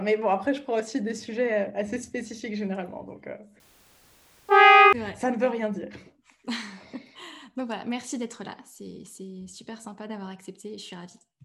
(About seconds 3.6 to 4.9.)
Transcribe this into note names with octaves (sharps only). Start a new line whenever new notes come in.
G4 G#4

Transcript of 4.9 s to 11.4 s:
ça ne veut rien dire. donc voilà, merci d'être là. C'est super sympa d'avoir accepté et je suis ravie.